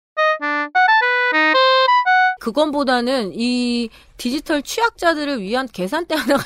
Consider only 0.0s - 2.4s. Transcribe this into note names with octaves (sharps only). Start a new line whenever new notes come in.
D#5
D4
F#5
A5
B4
D#4
C5
B5
F#5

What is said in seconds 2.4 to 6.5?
그건보다는 이 디지털 취약자들을 위한 계산대 하나가